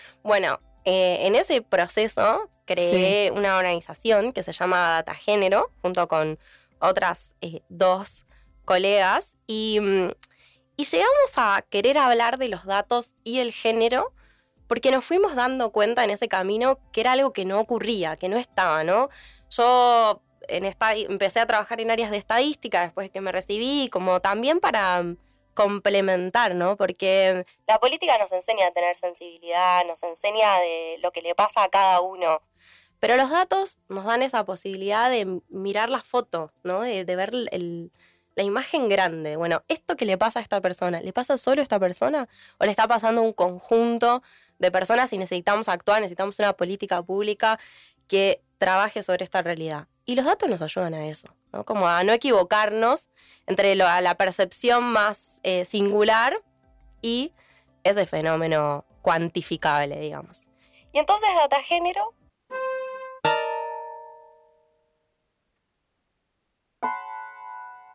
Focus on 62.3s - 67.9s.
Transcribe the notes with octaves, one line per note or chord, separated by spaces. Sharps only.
C5
A#4 D5 D#5 A5 A#5
F#5 A5 B5 C6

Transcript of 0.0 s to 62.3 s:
bueno, eh, en ese proceso creé una organización que se llama Data Género, junto con otras eh, dos colegas y, mm, y llegamos a querer hablar de los datos y el género porque nos fuimos dando cuenta en ese camino que era algo que no ocurría, que no estaba, ¿no? Yo en esta, empecé a trabajar en áreas de estadística después que me recibí, como también para mm, complementar, ¿no? Porque la política nos enseña a tener sensibilidad, nos enseña de lo que le pasa a cada uno. Pero los datos nos dan esa posibilidad de mirar la foto, ¿no? De ver el, la imagen grande. Bueno, ¿esto que le pasa a esta persona? ¿Le pasa solo a esta persona? ¿O le está pasando a un conjunto de personas y necesitamos actuar, necesitamos una política pública que trabaje sobre esta realidad? Y los datos nos ayudan a eso, ¿no? Como a no equivocarnos entre la percepción más eh, singular y ese fenómeno cuantificable, digamos. Y entonces data género